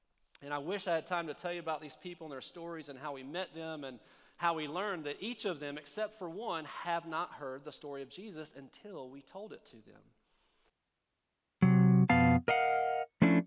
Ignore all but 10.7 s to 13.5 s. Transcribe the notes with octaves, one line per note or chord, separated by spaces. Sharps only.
C3 F#3
F2 B2 B3 F5 A5
A#4 D#5 F5 F#5
F3 A3 C#4 D4 E4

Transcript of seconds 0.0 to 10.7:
and I wish I had time to tell you about these people and their stories and how we met them and how we learned that each of them, except for one, have not heard the story of Jesus until we told it to them.